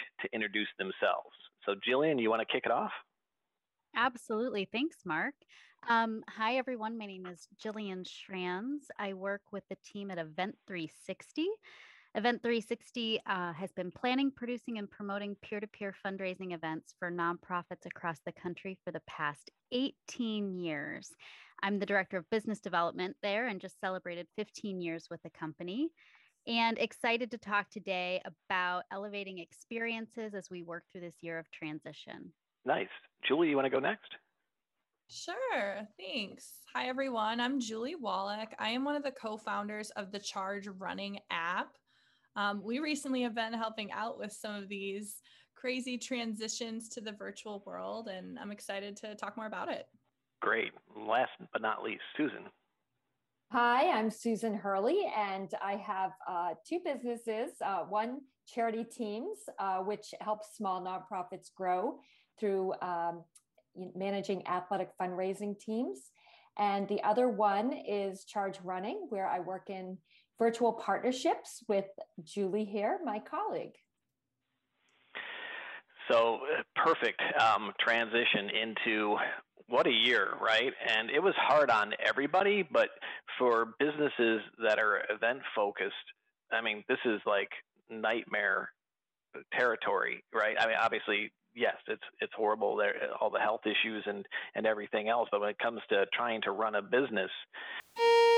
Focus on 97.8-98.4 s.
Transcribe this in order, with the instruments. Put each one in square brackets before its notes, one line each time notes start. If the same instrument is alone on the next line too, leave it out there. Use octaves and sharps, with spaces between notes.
[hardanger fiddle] A#4